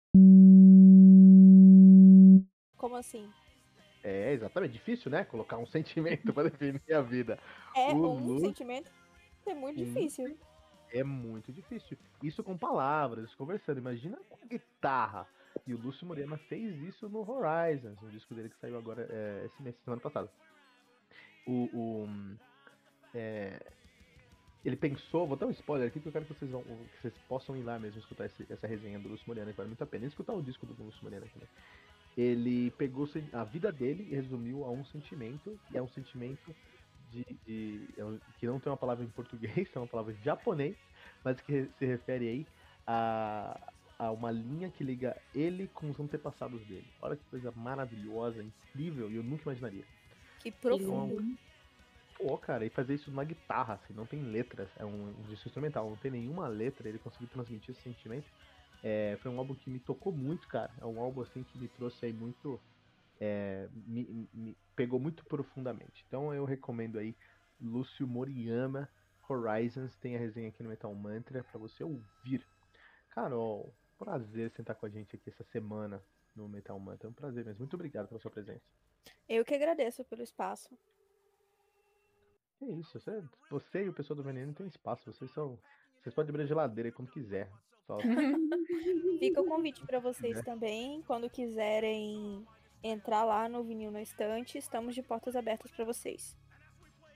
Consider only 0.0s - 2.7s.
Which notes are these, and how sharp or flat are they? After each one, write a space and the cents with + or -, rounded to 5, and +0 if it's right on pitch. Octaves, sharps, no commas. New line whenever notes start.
F#3 +45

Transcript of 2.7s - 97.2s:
Como assim? É, exatamente. Difícil, né? Colocar um sentimento para definir a vida. É, o um Lu... sentimento é muito difícil. É muito difícil. Isso com palavras, conversando. Imagina com guitarra. E o Lúcio Morena fez isso no Horizons, no disco dele que saiu agora é, esse mês, semana passada. O, o é, ele pensou, vou dar um spoiler aqui que eu quero que vocês, vão, que vocês possam ir lá mesmo escutar esse, essa resenha do Lúcio Morena, que vale muito a pena. E escutar o disco do Lúcio Morena também. Ele pegou a vida dele e resumiu a um sentimento, e é um sentimento de, de, é que não tem uma palavra em português, é uma palavra em japonês, mas que se refere aí a, a uma linha que liga ele com os antepassados dele. Olha que coisa maravilhosa, incrível, e eu nunca imaginaria. Que profundo. Então, pô, cara, e fazer isso na guitarra, assim, não tem letras, é um, um disco instrumental, não tem nenhuma letra, ele conseguiu transmitir esse sentimento. É, foi um álbum que me tocou muito, cara. É um álbum assim que me trouxe aí muito é, me, me, pegou muito profundamente. Então eu recomendo aí Lúcio Moriyama Horizons. Tem a resenha aqui no Metal Mantra para você ouvir. Carol, prazer sentar com a gente aqui essa semana no Metal Mantra. É um prazer mesmo. Muito obrigado pela sua presença. Eu que agradeço pelo espaço. É isso, você, você e o pessoal do Veneno tem espaço. Vocês são. Vocês podem abrir a geladeira aí quando quiser. Só... Fica o convite para vocês também. Quando quiserem entrar lá no Vinil na Estante, estamos de portas abertas para vocês.